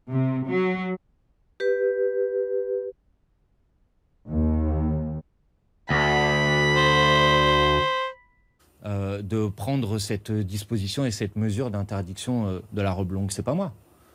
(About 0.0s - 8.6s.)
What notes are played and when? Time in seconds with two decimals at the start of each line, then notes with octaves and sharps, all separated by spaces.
0.11 C3
0.50 F#3
1.60 G4 B4
4.28 D#2
5.90 D2 B5
6.76 C5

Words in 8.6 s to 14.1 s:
euh, de prendre cette disposition et cette mesure d'interdiction euh, de la robe longue. C'est pas moi,